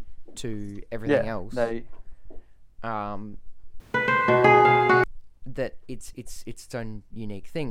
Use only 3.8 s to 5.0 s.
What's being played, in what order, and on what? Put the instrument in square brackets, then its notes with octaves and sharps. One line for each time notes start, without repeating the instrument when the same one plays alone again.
[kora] B4
C5
B2
G#4
F5
F#4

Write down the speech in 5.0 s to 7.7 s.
that it's it's it's its own unique thing.